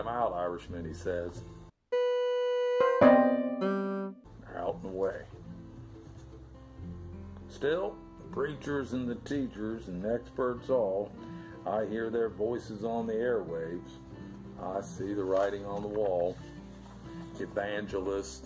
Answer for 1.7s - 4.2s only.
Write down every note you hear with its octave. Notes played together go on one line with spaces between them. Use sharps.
B4
C5
B3 C4 D5 D#5
G3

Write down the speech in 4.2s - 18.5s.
Out and away. Still, the preachers and the teachers and experts all, I hear their voices on the airwaves. I see the writing on the wall. Evangelists